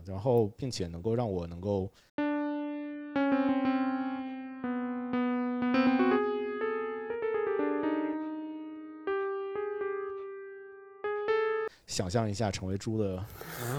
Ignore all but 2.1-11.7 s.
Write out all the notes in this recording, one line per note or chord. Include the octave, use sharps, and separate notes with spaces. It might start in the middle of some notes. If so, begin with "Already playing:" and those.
D4
C#4
C4
C4
C4
B3
B3
B3
C4
C4
F#4
G#4
A4
A#4
A4
G#4
G4
D4
D#4
G4
G#4
G4
G#4
A4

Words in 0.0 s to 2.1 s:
然后，并且能够让我能够